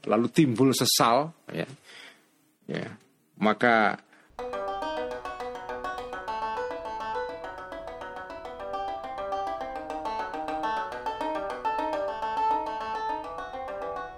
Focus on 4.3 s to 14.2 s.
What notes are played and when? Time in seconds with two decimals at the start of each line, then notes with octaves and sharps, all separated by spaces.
4.39 B3
4.53 G3
4.68 G4
4.82 D#4
4.97 B3
5.11 B2
5.25 F#4
5.40 B3
5.55 F#3
5.69 B2
5.84 F#4
5.98 B3
6.13 F#3
6.28 A3
6.42 A3
6.57 B4
6.71 E4
6.85 A3
7.00 A3
7.15 B4
7.29 E4
7.44 F#3
7.58 F#3
7.72 E4
7.87 B3
8.01 F#3
8.16 F#3
8.30 E4
8.45 B3
8.60 G3
8.73 G4
8.88 E4
9.04 C4
9.18 G3
9.32 G4
9.47 E4
9.61 C4
9.75 D#3
9.90 D#3
10.05 A3
10.19 F#3
10.34 D#3
10.48 D#3
10.63 A3
10.77 F#3
10.92 B2
11.06 A4
11.21 D#4
11.35 G3
11.50 B2
11.65 A4
11.78 D#4
11.93 G3
12.08 A3
12.22 A3
12.37 A4
12.51 D#4
12.66 A3
12.80 A3
12.95 A4
13.09 D#4
13.24 E3
13.38 F#4
13.53 C4
13.68 G3
13.82 E3
13.96 F#4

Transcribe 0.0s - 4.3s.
Lalu timbul sesal ya. Ya. Maka